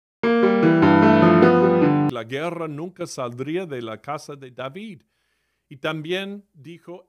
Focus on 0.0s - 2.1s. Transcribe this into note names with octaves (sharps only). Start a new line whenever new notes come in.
A#3
G3
E3
G2
A3
F3
B3
G3
D3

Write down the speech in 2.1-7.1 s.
la guerra nunca saldría de la casa de David. Y también dijo